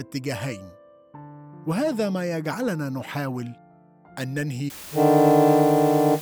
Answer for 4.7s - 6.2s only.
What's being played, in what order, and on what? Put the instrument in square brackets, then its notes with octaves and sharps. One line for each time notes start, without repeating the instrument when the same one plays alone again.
[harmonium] D3 D#3